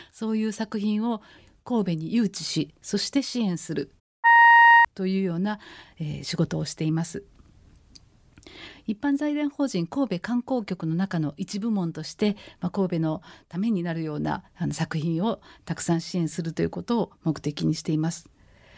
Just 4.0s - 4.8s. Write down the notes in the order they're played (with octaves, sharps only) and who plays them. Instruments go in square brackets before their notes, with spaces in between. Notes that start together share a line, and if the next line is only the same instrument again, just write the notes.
[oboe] A#5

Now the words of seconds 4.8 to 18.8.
というような、えー、仕事をしています。一般財団法人神戸観光局の中の一部門として、まあ、神戸のためになるようなあの作品をたくさん支援するということを目的にしています。